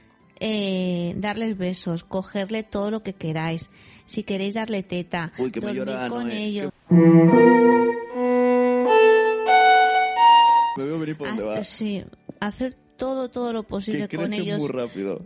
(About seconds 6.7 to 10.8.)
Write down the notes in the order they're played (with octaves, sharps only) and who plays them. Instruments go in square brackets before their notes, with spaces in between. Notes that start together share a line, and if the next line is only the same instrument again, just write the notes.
[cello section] E3 [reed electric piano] F3
[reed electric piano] B3 F4 [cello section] A#4
[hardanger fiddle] B3
A4
F#5
A#5